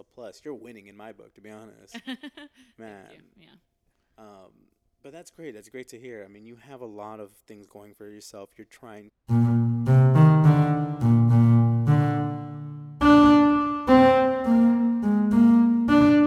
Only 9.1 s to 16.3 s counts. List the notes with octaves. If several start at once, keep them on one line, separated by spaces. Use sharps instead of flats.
A#2
C3
D#3
D3
A#2
A#2
D3
D4
C4
A#3
G#3
A#3
D4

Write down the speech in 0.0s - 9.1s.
plus. You're winning in my book, to be honest, man. yeah. Um, but that's great. That's great to hear. I mean, you have a lot of things going for yourself. You're trying